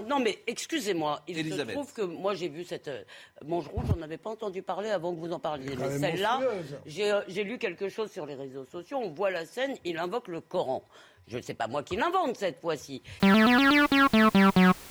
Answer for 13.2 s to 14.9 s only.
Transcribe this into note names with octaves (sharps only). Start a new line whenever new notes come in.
G3
A3
B3
C#4
D4
C#4
A3
G3
F#3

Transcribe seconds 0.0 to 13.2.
Non, mais excusez-moi. Il se trouve que moi, j'ai vu cette euh, Mange Rouge, j'en avais pas entendu parler avant que vous en parliez. Mais celle-là, euh, j'ai lu quelque chose sur les réseaux sociaux. On voit la scène, il invoque le Coran. Je ne sais pas moi qui l'invente cette fois-ci.